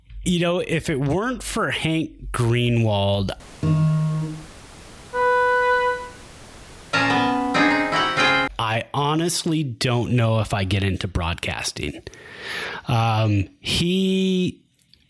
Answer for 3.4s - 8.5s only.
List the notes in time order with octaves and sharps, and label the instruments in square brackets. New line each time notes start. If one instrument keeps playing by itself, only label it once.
[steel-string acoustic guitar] D#3
[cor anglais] B4
[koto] A#2 F3 C#4 A#4 A5 A#5
B3
C4 D4 D#4 G#4
D#4
E4 F#4 G4 F#5
C#3 C4 F4 G#4 C5 G5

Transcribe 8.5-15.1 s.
I honestly don't know if I get into broadcasting. Um, he